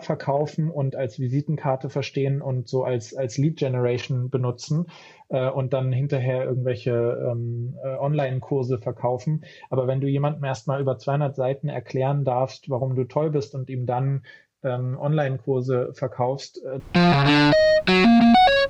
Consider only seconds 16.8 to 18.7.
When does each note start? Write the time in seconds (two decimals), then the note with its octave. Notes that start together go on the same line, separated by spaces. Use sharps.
16.95 F3
17.12 C#3
17.26 D3
17.52 D#5
17.88 F#3
18.04 A#3
18.21 A#3
18.34 F#5
18.47 C#5